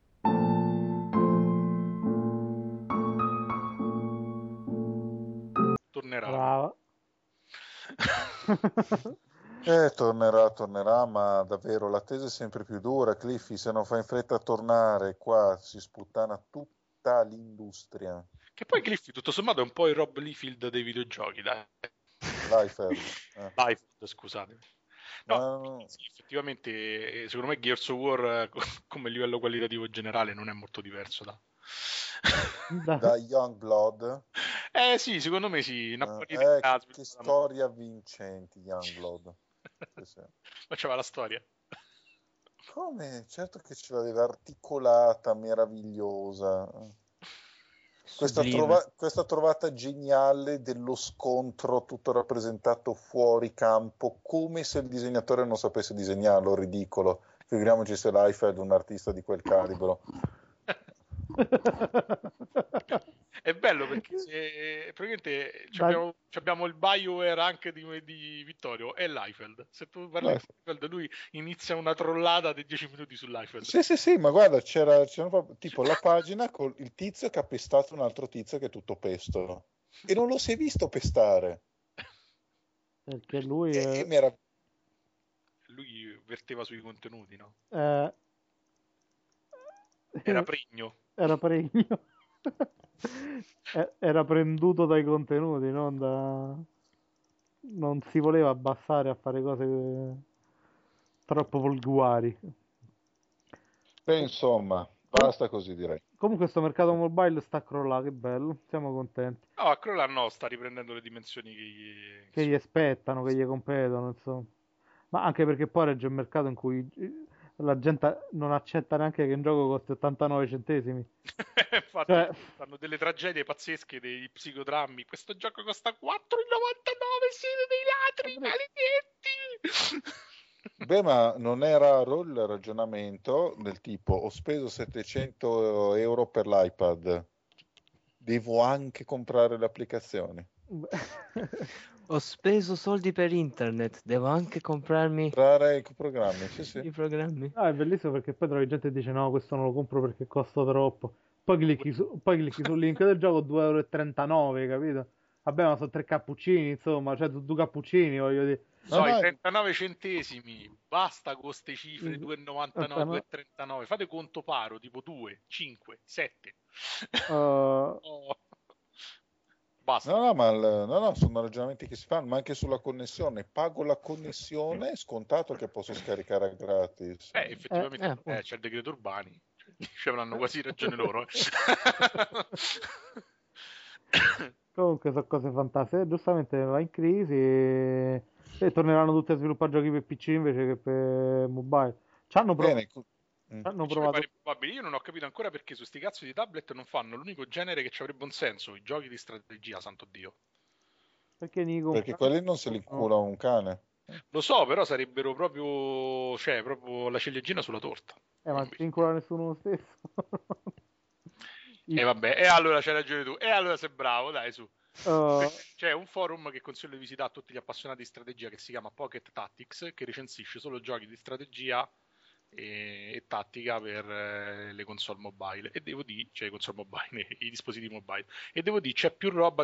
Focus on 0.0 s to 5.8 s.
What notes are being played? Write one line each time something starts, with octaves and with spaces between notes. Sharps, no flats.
A#2 F3 A3 A5
A#2 F3 A3 C6
A#2 A3
A#2 A3 C#6
D#6
C#6
A#2 A3
A#2 A3
C3 F#3 A3 D#6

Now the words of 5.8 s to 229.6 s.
tornerà. Brava. Eh, tornerà, tornerà, ma davvero l'attesa è sempre più dura. Cliffy, se non fai in fretta a tornare, qua si sputtana tutta l'industria. Che poi Cliffy, tutto sommato, è un po' il Rob Liefeld dei videogiochi, dai. Liefeld. Eh. Liefeld, scusatemi. No, Ma- sì, effettivamente, eh, secondo me Gears of War eh, co- come livello qualitativo generale non è molto diverso da... Da- da Youngblood. Eh sì, secondo me sì, una Eh, qualità eh, che sviluppata- storia vincente, Youngblood. Sì, sì. Ma c'era la storia. Come? Certo che ce l'aveva articolata, meravigliosa. Questa, trova- questa trovata geniale dello scontro tutto rappresentato fuori campo, come se il disegnatore non sapesse disegnarlo, ridicolo. Figuriamoci se Liefeld è un artista di quel calibro. È bello perché se, praticamente abbiamo, abbiamo il Bioware anche di, di Vittorio e Liefeld. Se tu parli Liefeld. di Liefeld, lui inizia una trollata di 10 minuti su Liefeld. Sì, sì, sì, ma guarda, c'era, c'era proprio- tipo la pagina con il tizio che ha pestato un altro tizio che è tutto pesto. E non lo si è visto pestare. Perché lui E, e mi era- Lui verteva sui contenuti, no? eh, Era pregno. Era pregno. Eh, era prenduto dai contenuti, non da... Non si voleva abbassare a fare cose eh, troppo volgari. Beh, insomma, basta così direi. Comunque questo mercato mobile sta crollando, che bello, siamo contenti. No, a Crolla no, sta riprendendo le dimensioni che gli... Che gli aspettano, che gli competono, insomma. Ma anche perché poi regge un mercato in cui la gente non accetta neanche che un gioco costi 89 centesimi. Infatti, Cioè- fanno delle tragedie pazzesche, dei psicodrammi. Questo gioco costa 4,99, siete dei ladri, maledetti! Beh, ma non è raro il ragionamento del tipo ho speso 700 euro per l'iPad, devo anche comprare le applicazioni. Beh, Ho speso soldi per internet, devo anche comprarmi Comprare i programmi, sì, i sì. programmi. Ah, è bellissimo perché poi trovi gente che dice no, questo non lo compro perché costa troppo. Poi clicchi, su- poi clicchi sul link del gioco 2,39 euro, capito? Vabbè, ma sono tre cappuccini, insomma, cioè due cappuccini, voglio dire. So, No, i 39 centesimi, basta con queste cifre Mm. 2,99, 2,39. Fate conto paro, tipo 2, 5, 7. Uh, Oh. Basta. No, no, ma il- no, no, sono ragionamenti che si fanno, ma anche sulla connessione. Pago la connessione, è scontato che posso scaricare gratis. Eh, effettivamente Eh, eh, appunto. c'è il decreto urbani. Cioè, ci avranno quasi ragione loro. eh. comunque sono cose fantastiche. Eh, Giustamente va in crisi e, e torneranno tutti a sviluppare giochi per PC invece che per mobile. Ci hanno provato. Bene. Hanno Dice, mi provato. probabile. Io non ho capito ancora perché su sti cazzo di tablet non fanno l'unico genere che ci avrebbe un senso, i giochi di strategia, santo Dio. Perché Nico? perché quelli non se li cura un cane. Lo so, però sarebbero proprio, cioè, proprio la ciliegina sulla torta. Eh, ma si incula nessuno lo stesso. E vabbè, e allora c'hai ragione tu. E allora sei bravo, dai, su. Uh, C'è un forum che consiglio di visitare a tutti gli appassionati di strategia che si chiama Pocket Tactics, che recensisce solo giochi di strategia e, e tattica per eh, le console mobile. E devo dire, cioè i console mobile, i dispositivi mobile. E devo dire, c'è più roba